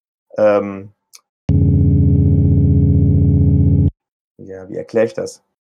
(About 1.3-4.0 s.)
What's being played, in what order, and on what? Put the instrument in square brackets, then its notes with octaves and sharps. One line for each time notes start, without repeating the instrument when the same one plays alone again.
[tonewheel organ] E2 G2 C#3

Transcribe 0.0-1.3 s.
ähm,